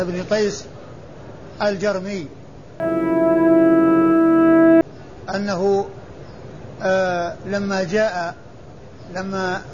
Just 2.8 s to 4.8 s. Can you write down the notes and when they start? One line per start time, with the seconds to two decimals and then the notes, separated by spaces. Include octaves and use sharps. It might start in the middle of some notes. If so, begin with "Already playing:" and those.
Already playing: G1 F#2 C#3 F3 E4
4.12 D#2 D3 G3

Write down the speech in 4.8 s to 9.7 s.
أنه آه لما جاء لما